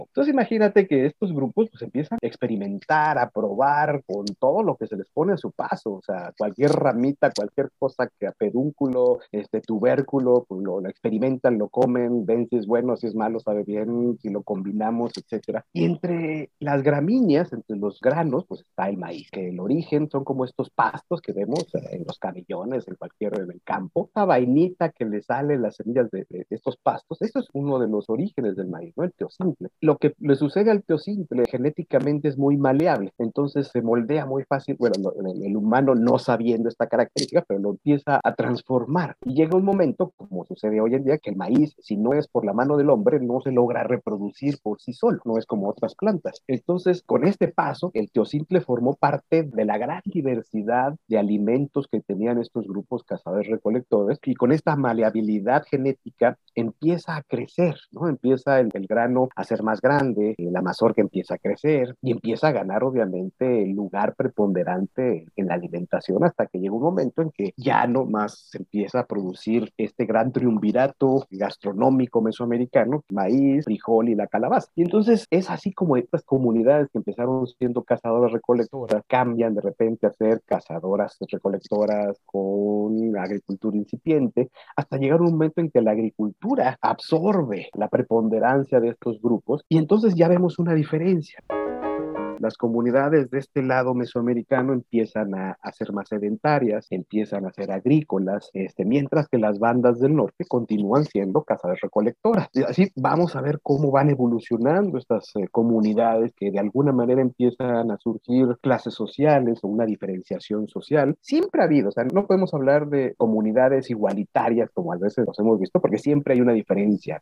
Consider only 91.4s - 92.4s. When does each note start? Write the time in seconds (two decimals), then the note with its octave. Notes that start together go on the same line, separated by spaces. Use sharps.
91.50 D#4 G#4 C#5
91.66 B3
91.82 D#4 G#4 C#5
91.98 D#3
92.15 G#3 D#4 A#4 C#5